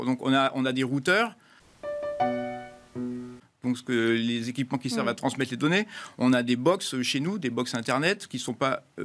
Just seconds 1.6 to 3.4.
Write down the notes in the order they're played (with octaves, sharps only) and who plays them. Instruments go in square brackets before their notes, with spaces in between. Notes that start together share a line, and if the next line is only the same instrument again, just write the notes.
[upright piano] D5
D5
B2 D5 F#5
B2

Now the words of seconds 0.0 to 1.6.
Donc on a, on a des routeurs,